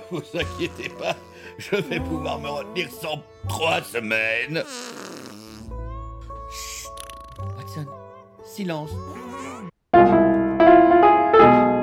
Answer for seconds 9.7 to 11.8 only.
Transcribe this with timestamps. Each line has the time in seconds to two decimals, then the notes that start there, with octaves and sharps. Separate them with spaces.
9.93 C2 F4
9.96 B2 G#3
10.12 E4
10.60 E4
10.66 F4
10.91 F4
11.03 G#4
11.33 A4
11.39 B1 B2 G#3 G#4